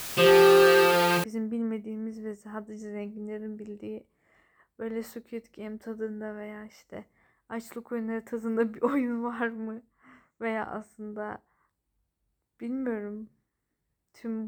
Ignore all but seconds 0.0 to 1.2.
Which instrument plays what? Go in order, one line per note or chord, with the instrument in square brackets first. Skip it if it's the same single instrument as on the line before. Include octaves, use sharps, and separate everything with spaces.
[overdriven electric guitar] F3 [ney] G4 [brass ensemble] A4 A5 [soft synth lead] C5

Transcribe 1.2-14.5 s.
bizim bilmediğimiz ve sadece zenginlerin bildiği böyle Squid Game tadında veya işte açlık oyunları tadında bir oyun var mı? Veya aslında bilmiyorum tüm